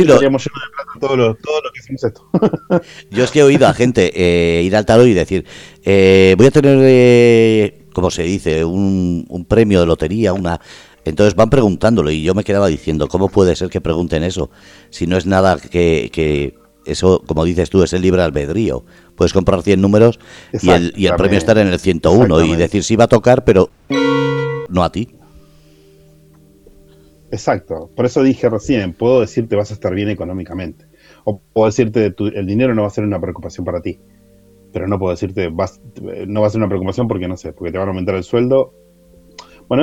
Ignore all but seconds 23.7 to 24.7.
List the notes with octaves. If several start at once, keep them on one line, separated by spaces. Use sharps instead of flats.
C#3 A#4 B4 C#6 B6